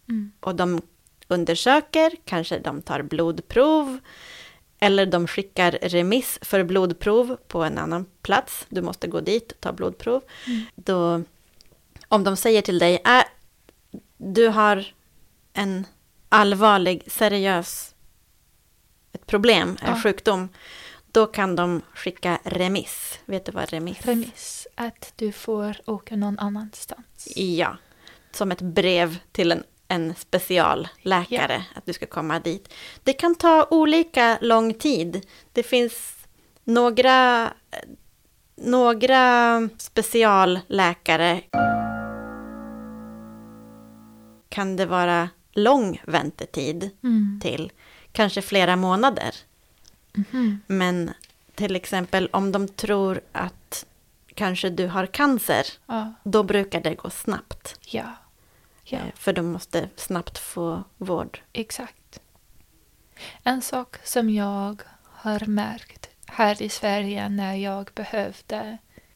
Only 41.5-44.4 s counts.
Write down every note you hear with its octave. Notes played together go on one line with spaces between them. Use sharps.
A1 F5 F6